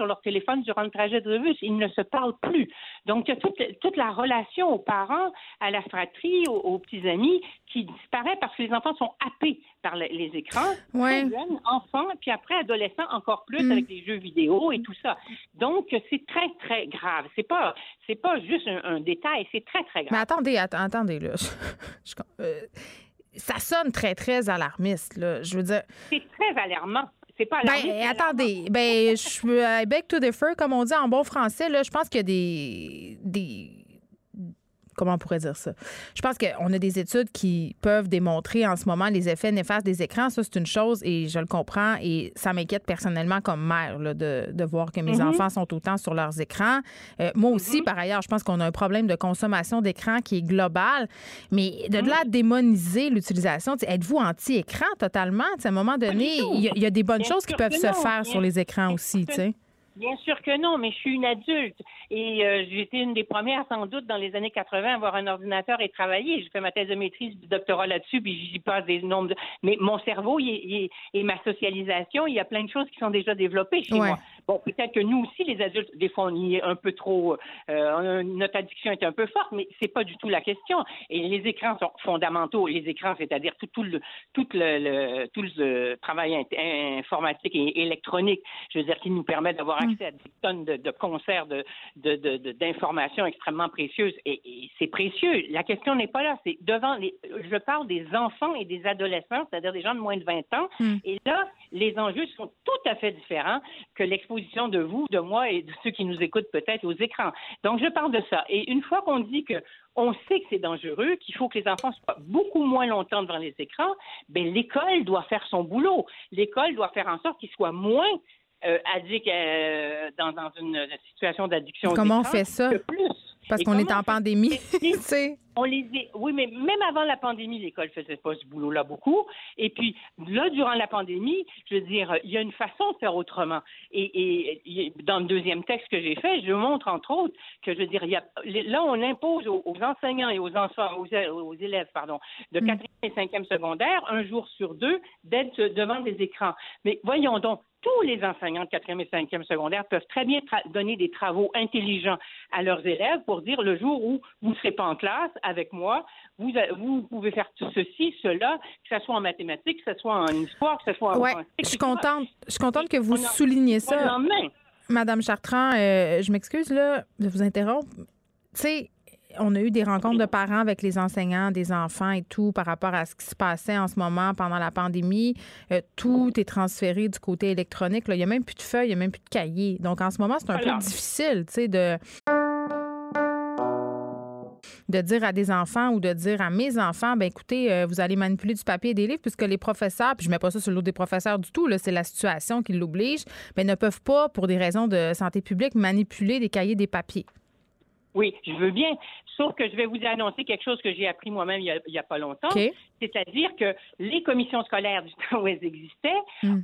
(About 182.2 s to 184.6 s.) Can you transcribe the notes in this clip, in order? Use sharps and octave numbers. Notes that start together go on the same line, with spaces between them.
D4
D4
D4
B2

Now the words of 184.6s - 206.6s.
de dire à des enfants ou de dire à mes enfants, ben écoutez, euh, vous allez manipuler du papier et des livres puisque les professeurs, puis je mets pas ça sur le dos des professeurs du tout, là, c'est la situation qui l'oblige, mais ben, ne peuvent pas, pour des raisons de santé publique, manipuler des cahiers, des papiers. Oui, je veux bien. Sauf que je vais vous annoncer quelque chose que j'ai appris moi-même il n'y a, pas longtemps. C'est-à-dire que les commissions scolaires du temps où elles existaient hmm.